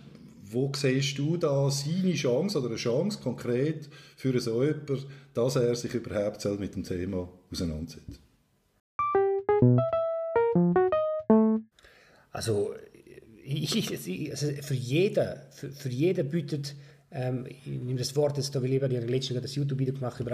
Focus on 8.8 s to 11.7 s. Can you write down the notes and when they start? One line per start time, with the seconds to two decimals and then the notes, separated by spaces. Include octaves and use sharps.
8.99 D6
9.15 G4
9.49 G#4
9.62 B2
9.78 E5
9.93 E5
10.36 A#4
10.55 F3
10.76 F#4
10.92 D#5
11.30 A3